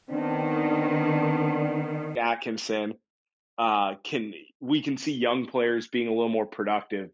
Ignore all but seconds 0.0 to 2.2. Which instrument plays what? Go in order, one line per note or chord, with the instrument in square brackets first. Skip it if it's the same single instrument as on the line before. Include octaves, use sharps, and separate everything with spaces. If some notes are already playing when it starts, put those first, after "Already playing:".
[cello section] D#3 [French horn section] B3 C4 D4